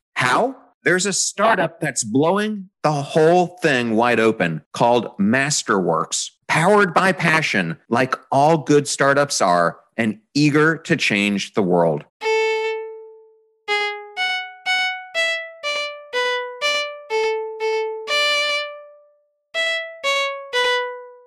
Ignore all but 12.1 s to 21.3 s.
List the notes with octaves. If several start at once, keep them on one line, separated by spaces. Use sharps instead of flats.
A4
G#4
F#5
F#5
E5
D5
B4
D5
A4
A4
D5
E5
C#5
B4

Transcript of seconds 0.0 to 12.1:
How? There's a startup that's blowing the whole thing wide open called Masterworks powered by passion, like all good startups are, and eager to change the world.